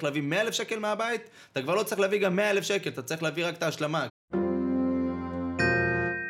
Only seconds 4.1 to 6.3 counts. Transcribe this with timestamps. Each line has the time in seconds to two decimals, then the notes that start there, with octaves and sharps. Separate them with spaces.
4.33 F2 G3 C4 F4
5.59 E1 F3 G6 A#6 D#7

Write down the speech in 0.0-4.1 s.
להביא 100 אלף שקל מהבית, אתה כבר לא צריך להביא גם 100 אלף שקל, אתה צריך להביא רק את ההשלמה,